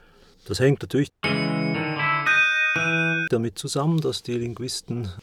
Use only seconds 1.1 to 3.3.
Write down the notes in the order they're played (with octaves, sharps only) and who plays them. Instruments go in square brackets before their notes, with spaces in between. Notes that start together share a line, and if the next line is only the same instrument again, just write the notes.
[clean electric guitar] C#3 E3 G#3 [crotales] C#7
[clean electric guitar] D3 D#3
D3 E4
[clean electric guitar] D#5 [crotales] F#6 G6 D#7
[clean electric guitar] E3 [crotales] F#6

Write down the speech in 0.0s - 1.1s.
Das hängt natürlich